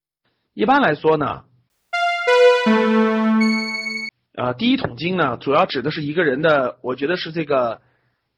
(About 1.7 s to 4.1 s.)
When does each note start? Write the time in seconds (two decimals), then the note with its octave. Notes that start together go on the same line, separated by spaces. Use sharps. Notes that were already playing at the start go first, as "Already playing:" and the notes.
1.93 F5
2.27 B4
2.66 A3
3.40 C#7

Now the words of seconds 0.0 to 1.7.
一般来说呢，